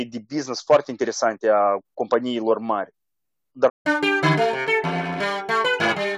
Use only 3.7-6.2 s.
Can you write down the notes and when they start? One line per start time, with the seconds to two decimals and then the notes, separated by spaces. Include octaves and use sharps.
3.86 D4
4.03 G4
4.23 D3
4.37 A3
4.53 C3
4.68 A4
4.84 E2
5.20 G3
5.49 A3
5.64 B4
5.80 G#2
5.96 G3